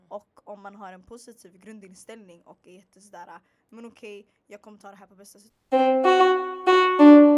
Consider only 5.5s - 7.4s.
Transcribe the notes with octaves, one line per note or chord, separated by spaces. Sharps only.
C4
F#4
F#4
D4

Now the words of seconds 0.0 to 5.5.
Och om man har en positiv grundinställning och är jättesådär, men okej okay, jag kommer ta det här på bästa sätt.